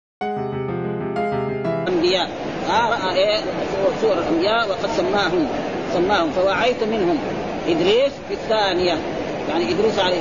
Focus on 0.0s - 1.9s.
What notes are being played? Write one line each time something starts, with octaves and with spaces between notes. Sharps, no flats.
G#3 F#5
C3
C3
F3
G#3
C3
G#3 F5
C3
C3
E3 E5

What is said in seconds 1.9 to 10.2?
أنبياء. ها رأى إيه صور الأنبياء وقد سماهم سماهم فوعيت منهم. إدريس في الثانية. يعني إدريس عليه